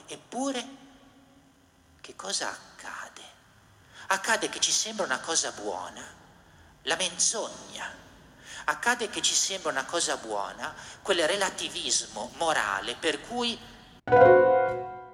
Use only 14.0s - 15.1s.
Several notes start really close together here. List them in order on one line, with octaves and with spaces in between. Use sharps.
F#5 B4 F5 C5 F#4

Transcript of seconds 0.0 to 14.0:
Eppure, che cosa accade? Accade che ci sembra una cosa buona, la menzogna. Accade che ci sembra una cosa buona quel relativismo morale per cui